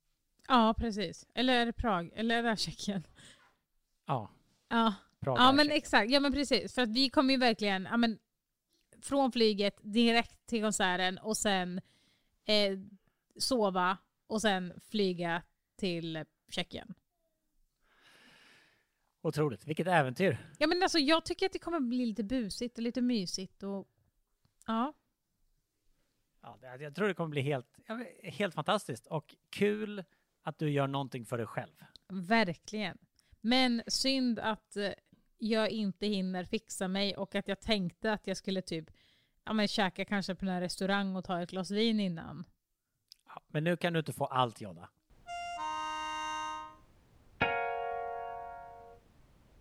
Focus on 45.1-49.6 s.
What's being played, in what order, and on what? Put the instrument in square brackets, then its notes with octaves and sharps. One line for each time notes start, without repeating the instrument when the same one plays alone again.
[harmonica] F5
D#4 C6
[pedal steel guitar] A#4 C#5 F5 F#5 G#5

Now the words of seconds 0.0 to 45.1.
Ja, precis. Eller är det Prag? Eller är det Tjeckien? Ja, Ja, Prag ja men exakt. Ja, men precis. För att vi kommer ju verkligen ja, men, från flyget direkt till konserten och sen eh, sova och sen flyga till Tjeckien. Otroligt, vilket äventyr. Ja, men alltså, jag tycker att det kommer bli lite busigt och lite mysigt. Och, ja. Ja, jag tror det kommer bli helt, helt fantastiskt och kul att du gör någonting för dig själv. Verkligen. Men synd att eh, jag inte hinner fixa mig och att jag tänkte att jag skulle typ ja, men käka kanske på en restaurang och ta ett glas vin innan. Ja, men nu kan du inte få allt Jonna.